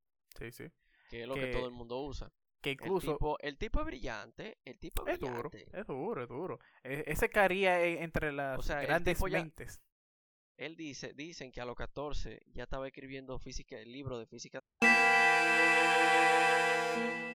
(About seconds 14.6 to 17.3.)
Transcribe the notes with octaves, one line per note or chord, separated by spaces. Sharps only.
E3 A#3 G5 B6 E7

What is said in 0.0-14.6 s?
Sí, sí. Que es lo que, todo el mundo usa. Que incluso. El tipo, es brillante. El tipo es, duro. Es duro, es duro. E, ese caería entre las grandes mentes él dice, dicen que a los 14 ya estaba escribiendo física, el libro de física